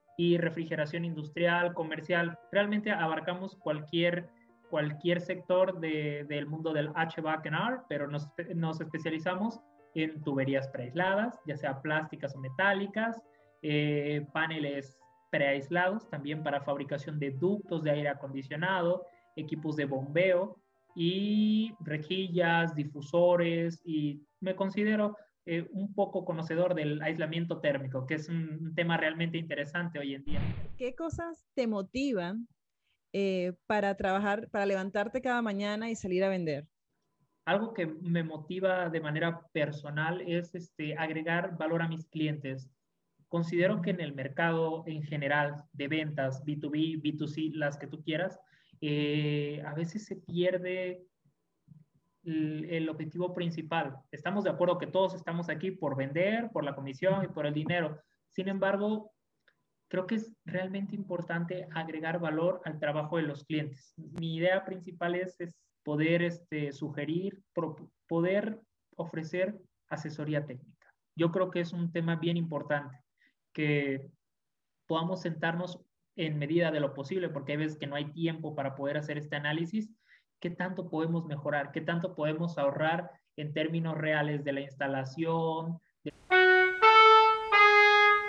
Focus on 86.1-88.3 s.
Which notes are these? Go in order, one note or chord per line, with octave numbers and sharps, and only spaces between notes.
F#4
A4
G#4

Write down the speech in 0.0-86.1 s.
y refrigeración industrial, comercial. Realmente abarcamos cualquier, cualquier sector de, del mundo del HVAC&R, pero nos, nos especializamos en tuberías preaisladas, ya sea plásticas o metálicas, eh, paneles preaislados también para fabricación de ductos de aire acondicionado, equipos de bombeo, y rejillas, difusores y me considero eh, un poco conocedor del aislamiento térmico, que es un, tema realmente interesante hoy en día. ¿Qué cosas te motivan eh, para trabajar, para levantarte cada mañana y salir a vender? Algo que me motiva de manera personal es este, agregar valor a mis clientes. Considero que en el mercado en general de ventas, B2B, B2C, las que tú quieras, eh, a veces se pierde el, objetivo principal. Estamos de acuerdo que todos estamos aquí por vender, por la comisión y por el dinero. Sin embargo, creo que es realmente importante agregar valor al trabajo de los clientes. Mi idea principal es, poder este, sugerir, poder ofrecer asesoría técnica. Yo creo que es un tema bien importante, que podamos sentarnos en medida de lo posible, porque hay veces que no hay tiempo para poder hacer este análisis, qué tanto podemos mejorar, qué tanto podemos ahorrar en términos reales de la instalación, de